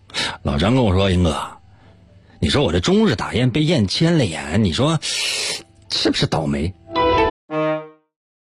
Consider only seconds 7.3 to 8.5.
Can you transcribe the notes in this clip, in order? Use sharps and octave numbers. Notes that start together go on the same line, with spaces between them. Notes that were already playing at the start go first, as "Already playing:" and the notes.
D#3